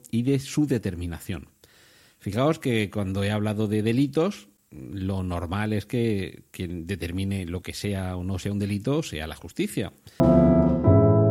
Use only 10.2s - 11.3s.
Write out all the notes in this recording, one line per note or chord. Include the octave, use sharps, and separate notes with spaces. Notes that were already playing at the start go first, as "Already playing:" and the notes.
Already playing: E1 D2 C3 F3 E4
A1 A2 E3 G#3 E4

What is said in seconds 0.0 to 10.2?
y de su determinación. Fijaos que cuando he hablado de delitos, lo normal es que quien determine lo que sea o no sea un delito sea la justicia,